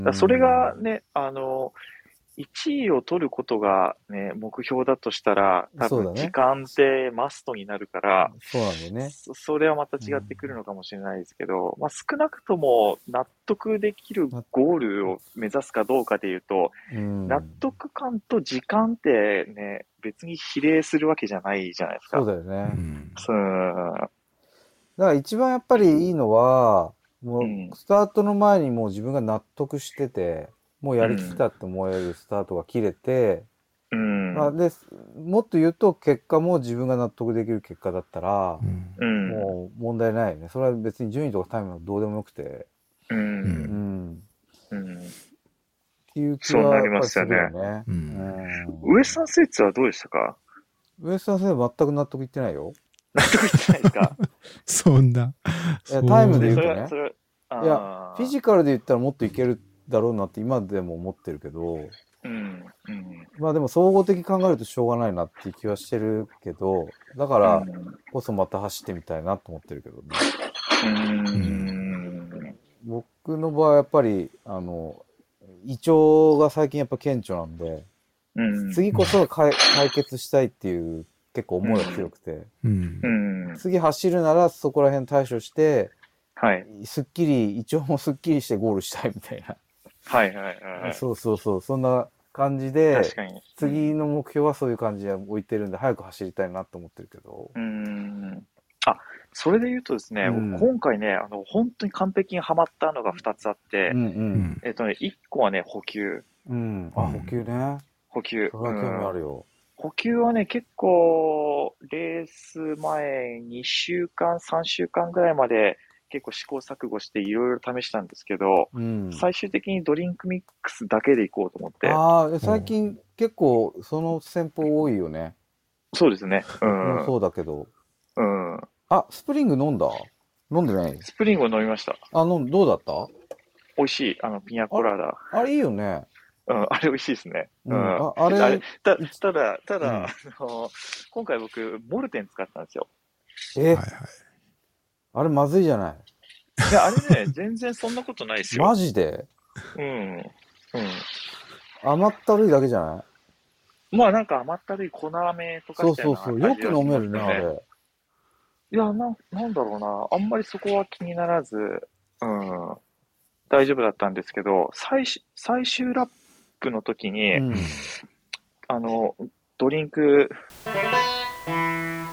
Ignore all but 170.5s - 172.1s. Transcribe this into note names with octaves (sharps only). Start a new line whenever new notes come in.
A3
G3
A3
B3
E3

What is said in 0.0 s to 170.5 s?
それがね、あの、1位を取ることがね、目標だとしたら、多分時間ってマストになるから、そうなんだよねそ。それはまた違ってくるのかもしれないですけど、うん、まあ少なくとも納得できるゴールを目指すかどうかでいうと、うん、納得感と時間ってね、別に比例するわけじゃないじゃないですか。そうだよね。うん。だから一番やっぱりいいのは、もうスタートの前にもう自分が納得してて、もうやりきったって思えるスタートが切れて、うん、まあ、でもっと言うと結果も自分が納得できる結果だったら、うん、もう問題ないよね。それは別に順位とかタイムはどうでもよくて、うん。うん。うん、っていう気はやっぱりするよね。うん、ウエスタンスイーツはどうでしたか？ウエスタンスイーツは全く納得いってないよ。納得いってないですか。そんな。いやタイムで言うとね。いや、フィジカルで言ったらもっといけるだろうなって今でも思ってるけど、うんうん、まあでも総合的考えるとしょうがないなっていう気はしてるけど、だからこそまた走ってみたいなと思ってるけどね。うん。僕の場合はやっぱり、あの、胃腸が最近やっぱ顕著なんで、うん、次こそ解決したいっていう結構思いが強くて、うん、次走るならそこら辺対処して、はい、すっきり、胃腸もすっきりしてゴールしたいみたいな。はいはいはい。そうそうそう、そんな感じで、次の目標はそういう感じで置いてるんで、早く走りたいなと思ってるけど。うん。あ、それで言うとですね、うん、今回ね、あの、本当に完璧にはまったのが2つあって、うんうん、えっとね、1個はね、補給。うん。あ、補給ね。補給。それは興味あるよ。補給はね、結構、レース前2週間、3週間ぐらいまで 結構試行錯誤していろいろ試したんですけど、うん、最終的にドリンクミックスだけでいこうと思って。ああ、最近結構その戦法多いよね。そうですね。うん。そうだけど。うん。あ、スプリング飲んだ？飲んでない？スプリングを飲みました。あ、飲ん、どうだった？美味しい。あの、ピニャコラダ。あれいいよね。うん、あれ美味しいですね。うん。ああれあれた、ただ、ただ、うん、あの、今回僕、モルテン使ったんですよ。え？はいはい。あれまずいじゃないいや、あれね、全然そんなことないですよ。マジで？うん。うん。甘ったるいだけじゃない？まあなんか甘ったるい粉飴とかそうそうそう。よく飲めるね、あれ。いや、な、なんだろうな。あんまりそこは気にならず、うん。大丈夫だったんですけど、最最終ラップの時に、うん、あの、ドリンク、